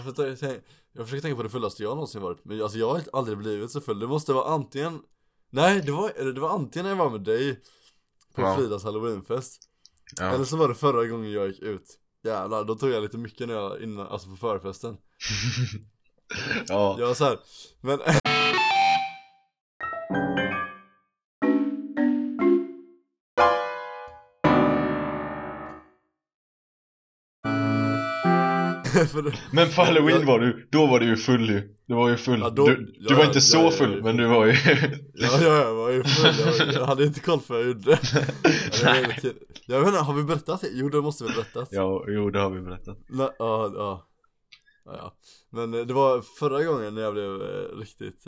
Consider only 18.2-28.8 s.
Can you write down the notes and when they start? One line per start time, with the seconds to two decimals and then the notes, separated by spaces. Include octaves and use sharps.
18.25 B3 A4
18.53 F#4 A5
18.71 E2 G5
19.81 E6 A#6
19.93 E5
20.10 D1 C#3 D4 B4 G5 G6
20.37 G2 C5 G6 A6 D7 F#7
20.51 D6 G#6 C#7 D#7
21.42 A3 C#4 D4 F#4 B4
21.97 B3 D4 D5
22.39 G#3 C#4 F4 F#4
23.38 B4 D5 F5 G#5 C6
24.44 G#1 D2 B2 D4 B5
27.45 A2 C#3 E5 D6 F#6
28.24 C3 F3 G4